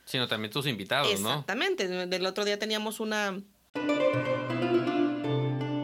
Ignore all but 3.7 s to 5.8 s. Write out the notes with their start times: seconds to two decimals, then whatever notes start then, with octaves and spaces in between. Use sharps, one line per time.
3.75 D4 B4
3.89 D5
4.00 C5
4.13 B2
4.25 C5
4.50 B3 E4
4.62 F4
4.74 E4
4.87 D4 F4
5.24 C3 A4
5.61 D4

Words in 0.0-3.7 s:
Sino también tus invitados, ¿no? Exactamente. Del otro día teníamos una